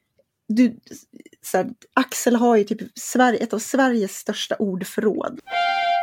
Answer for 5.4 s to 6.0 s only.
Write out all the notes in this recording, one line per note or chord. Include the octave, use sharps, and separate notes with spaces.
F5 G5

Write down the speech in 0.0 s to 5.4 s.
Du, så här, Axel har ju typ Sverige, ett av Sveriges största ordförråd.